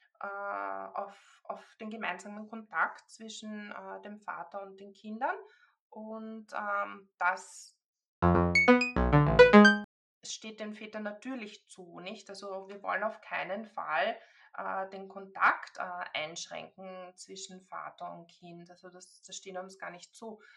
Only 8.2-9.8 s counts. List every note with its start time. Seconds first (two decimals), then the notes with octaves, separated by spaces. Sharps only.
8.22 F2
8.35 F2
8.55 C#7
8.68 B3
8.81 D#7
8.96 B1
9.13 D3
9.27 A1
9.39 B4
9.53 G#3
9.65 G6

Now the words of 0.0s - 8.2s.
auf, auf den gemeinsamen Kontakt zwischen äh, dem Vater und den Kindern. Und ähm, das